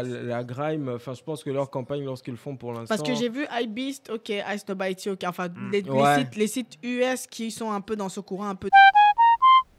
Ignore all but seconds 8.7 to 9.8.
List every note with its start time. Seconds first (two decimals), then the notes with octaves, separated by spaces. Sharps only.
8.73 G5
8.95 G#5
9.18 A#5
9.42 C6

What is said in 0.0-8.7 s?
la grime. Enfin, je pense que leur campagne, lorsqu'ils le font pour l'instant. Parce que j'ai vu iBeast, ok, Ice Nobody, ok, enfin Mm. les, sites, les sites US qui sont un peu dans ce courant, un peu